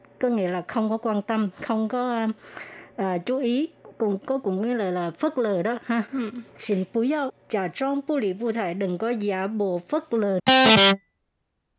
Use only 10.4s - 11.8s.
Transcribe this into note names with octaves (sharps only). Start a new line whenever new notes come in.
C4
A3
G3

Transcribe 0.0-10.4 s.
có nghĩa là không có quan tâm không có uh, chú ý. Cũng có cũng nghĩa là là phớt lờ đó ha. Ừ. Xin bù yào giả trang bù lì bù chạy đừng có giả bộ phớt lờ